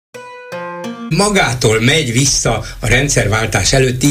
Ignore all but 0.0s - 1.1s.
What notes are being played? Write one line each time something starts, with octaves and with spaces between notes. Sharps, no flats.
B4
F3
A#3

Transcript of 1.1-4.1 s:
magától megy vissza a rendszerváltás előtti